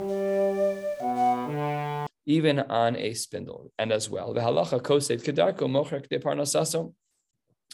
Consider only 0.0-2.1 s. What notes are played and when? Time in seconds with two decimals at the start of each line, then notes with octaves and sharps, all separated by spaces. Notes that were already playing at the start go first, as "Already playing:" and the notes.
Already playing: G3
0.09 D5
1.00 B2 F#5
1.15 F#5
1.46 D3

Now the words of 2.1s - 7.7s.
even on a spindle and as well. The halacha kosev kedarko mochrek de parnasaso.